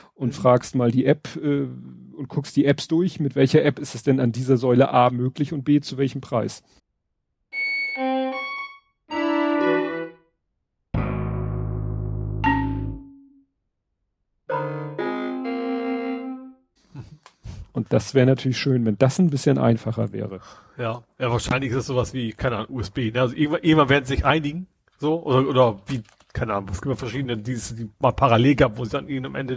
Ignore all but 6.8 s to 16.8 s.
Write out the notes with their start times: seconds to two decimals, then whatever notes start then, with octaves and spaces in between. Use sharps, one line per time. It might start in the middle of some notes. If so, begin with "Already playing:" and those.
7.54 C#7
7.98 C4
8.34 C#6
9.11 D4 E4 A#5
9.61 E3 F#4 B4
10.94 G#1 B2
12.44 C#4 A5
14.50 D3 D#3 C5 A#5 B5
14.99 G#3 C4 F4 G#5
15.45 A#3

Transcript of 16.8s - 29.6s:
Mhm. Und das wäre natürlich schön, wenn das ein bisschen einfacher wäre. Ja, ja, wahrscheinlich ist es sowas wie, keine Ahnung, USB. Ne? Also irgendwann, irgendwann werden sie sich einigen, so, oder, oder wie, keine Ahnung, es gibt verschiedene, die, die mal parallel gab, wo sie dann am Ende